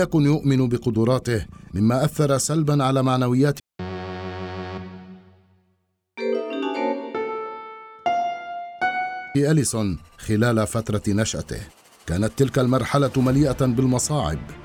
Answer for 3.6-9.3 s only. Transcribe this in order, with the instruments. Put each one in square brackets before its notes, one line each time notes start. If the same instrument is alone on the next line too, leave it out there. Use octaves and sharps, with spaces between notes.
[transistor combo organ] F#2
[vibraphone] A#3 G4 A4 B4 C5
D#4 E5
C#4 D#4 G4
C#4 D4 F#4 G#5 A5
A#3 F#4 A#4 C5 C#5 A5
[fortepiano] A4
F5
F#5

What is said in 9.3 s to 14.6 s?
أليسون خلال فترة نشأته. كانت تلك المرحلة مليئة بالمصاعب